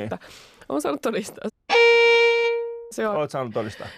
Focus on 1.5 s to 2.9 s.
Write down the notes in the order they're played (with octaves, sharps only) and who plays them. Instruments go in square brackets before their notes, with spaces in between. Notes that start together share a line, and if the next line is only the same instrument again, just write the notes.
[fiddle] A#4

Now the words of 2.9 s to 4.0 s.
Se on Olet saanut todistaa.